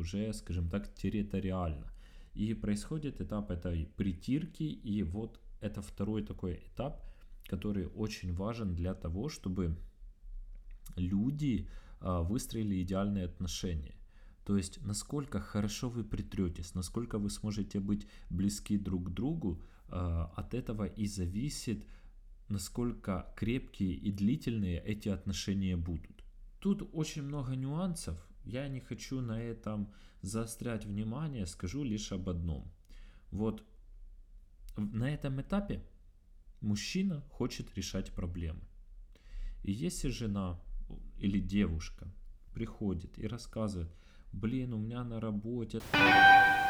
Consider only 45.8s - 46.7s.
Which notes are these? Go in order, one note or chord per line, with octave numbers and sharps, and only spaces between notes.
D4
B4
F#4
G5